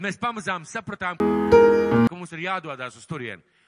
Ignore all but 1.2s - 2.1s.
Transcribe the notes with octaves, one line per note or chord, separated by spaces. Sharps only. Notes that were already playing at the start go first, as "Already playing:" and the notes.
Already playing: E2 E3 G#3 G#4
A#4
A#2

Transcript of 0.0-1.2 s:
mēs pamazām sapratām,